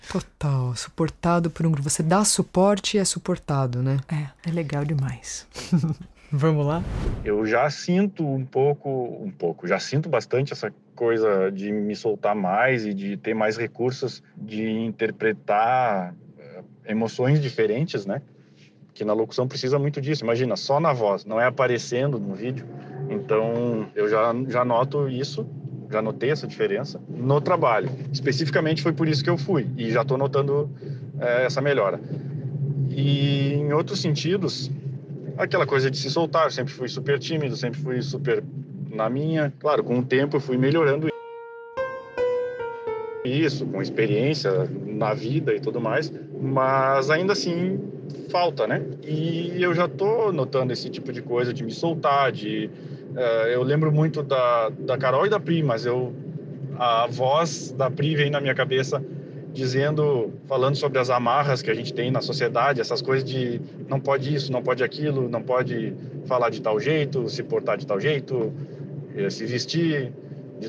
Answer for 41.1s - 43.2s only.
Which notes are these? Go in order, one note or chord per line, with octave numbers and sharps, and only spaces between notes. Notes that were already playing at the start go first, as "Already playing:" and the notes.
Already playing: A#4
C5
B4
A#4
A4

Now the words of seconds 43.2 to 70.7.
isso, com experiência na vida e tudo mais, mas ainda assim falta, né? E eu já tô notando esse tipo de coisa de me soltar, de uh, eu lembro muito da, da Carol e da Pri, mas eu a voz da Pri vem na minha cabeça dizendo, falando sobre as amarras que a gente tem na sociedade, essas coisas de não pode isso, não pode aquilo, não pode falar de tal jeito, se portar de tal jeito, eh, se vestir de